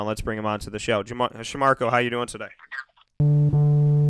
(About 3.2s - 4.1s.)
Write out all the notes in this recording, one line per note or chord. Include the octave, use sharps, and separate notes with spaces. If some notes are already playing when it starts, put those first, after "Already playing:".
Already playing: D3
D3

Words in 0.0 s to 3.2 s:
Let's bring him on to the show. Shamarko, how you doing today?